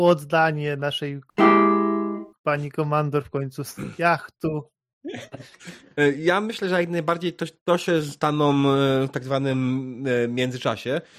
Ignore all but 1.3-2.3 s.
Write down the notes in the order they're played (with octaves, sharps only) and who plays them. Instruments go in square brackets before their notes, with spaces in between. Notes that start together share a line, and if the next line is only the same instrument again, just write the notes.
[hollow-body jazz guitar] G#3 E4 G4